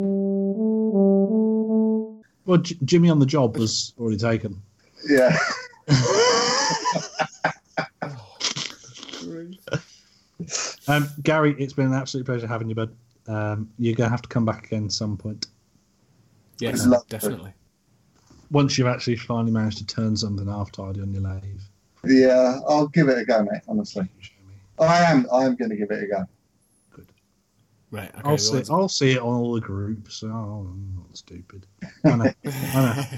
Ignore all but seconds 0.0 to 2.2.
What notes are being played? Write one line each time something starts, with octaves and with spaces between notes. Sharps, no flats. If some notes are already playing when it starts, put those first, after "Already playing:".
Already playing: G3
A3
G3
A3
A3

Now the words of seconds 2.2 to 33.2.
Well, J- Jimmy on the job was already taken. Yeah. Um, Gary, it's been an absolute pleasure having you, bud. Um, you're gonna have to come back again some point yes, It's lovely. definitely. Once you've actually finally managed to turn something half tidy on your lathe. Yeah, I'll give it a go, mate. Honestly, Show me. I am. I am going to give it a go. Good. Right. Okay. I'll well, see. it's- I'll see it on all the groups. Oh, I'm not stupid. I know. I know.